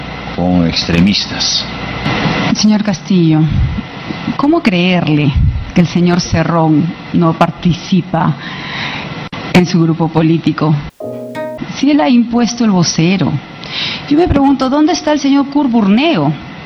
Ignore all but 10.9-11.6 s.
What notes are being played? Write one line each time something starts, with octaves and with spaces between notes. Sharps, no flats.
B2 A#3 C#4 G#4 D#5
D#4